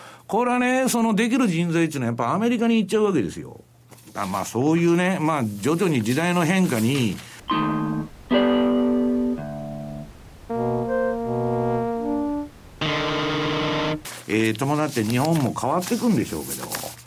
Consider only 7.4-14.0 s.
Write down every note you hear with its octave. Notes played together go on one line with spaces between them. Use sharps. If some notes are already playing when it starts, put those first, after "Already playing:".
D#2 A3 D#4 C6
B3 E4 G4 A4 D5
D2
B2 A#3
C5
B2
D4
D3 D#3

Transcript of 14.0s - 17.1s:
えー、伴って日本も変わっていくんでしょうけど。